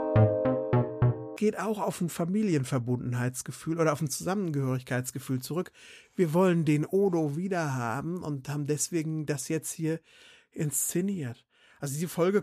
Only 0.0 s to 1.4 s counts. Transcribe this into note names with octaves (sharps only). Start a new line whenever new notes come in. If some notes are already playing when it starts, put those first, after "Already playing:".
Already playing: A3 C4 D#4
A2
C3
B2
B2